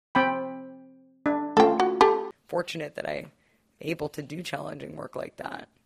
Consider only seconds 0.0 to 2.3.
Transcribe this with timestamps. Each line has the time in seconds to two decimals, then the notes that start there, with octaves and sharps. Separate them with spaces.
0.15 C4 G5 B5
1.26 D4
1.57 A3 C#4 F4 A4 G5
1.80 F#4
2.01 G4 A4